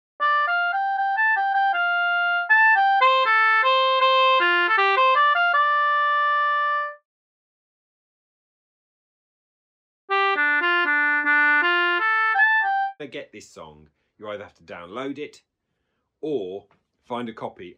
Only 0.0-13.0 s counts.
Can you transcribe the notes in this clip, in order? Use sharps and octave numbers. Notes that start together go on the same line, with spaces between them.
D5
F5
G5
G5
A5
G5
G5
F5
A5
G5
C5
A4
C5
C5
F4
A4
G4
C5
D5
F5
D5
G4
D4
F4
D4
D4
F4
A4
G5
A5
G5